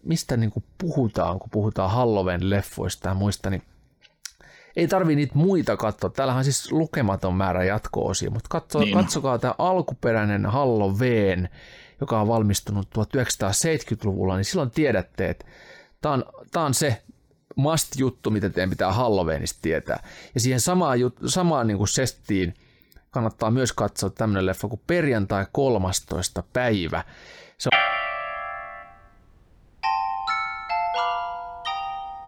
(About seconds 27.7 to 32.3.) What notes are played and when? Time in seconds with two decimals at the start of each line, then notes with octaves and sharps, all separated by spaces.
27.72 C#5 D5 E5 F5 G5
29.83 G5 A5 C6 A#6 D#7
30.27 E6 F6 A6 C#7
30.69 F5 A5
30.94 B4 F5 A#5 B5 D6 F6
31.65 G5 A#5 D#6 A#6 G7